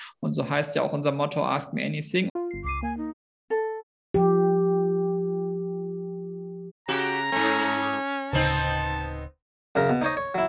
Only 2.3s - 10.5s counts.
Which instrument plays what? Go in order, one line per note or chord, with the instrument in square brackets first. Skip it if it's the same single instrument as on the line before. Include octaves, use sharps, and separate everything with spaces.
[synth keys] F4
G1 C7
[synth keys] C#2 C7 D#7 [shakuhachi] D6
[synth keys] A#3 [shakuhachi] G#5
[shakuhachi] D#4
[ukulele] A4
[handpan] F3 G4
[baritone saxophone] C#3 [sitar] F#4 G4 [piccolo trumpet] A#5
[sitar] G#2 A3 [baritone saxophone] C#4
[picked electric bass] D1 C#3 [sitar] B3 C4 D#4 [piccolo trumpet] A5
[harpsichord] F#2 C#3 A#4
B2
D#4 C5 C#5 D#5
C#5
F#3 E4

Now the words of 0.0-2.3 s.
Und so heißt ja auch unser Motto Ask Me Anything.